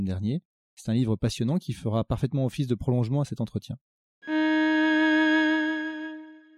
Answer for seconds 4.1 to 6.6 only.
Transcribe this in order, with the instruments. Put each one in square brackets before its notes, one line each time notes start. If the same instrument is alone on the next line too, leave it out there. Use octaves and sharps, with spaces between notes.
[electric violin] D#4 G#6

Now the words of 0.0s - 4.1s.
dernier. C'est un livre passionnant qui fera parfaitement office de prolongement à cet entretien.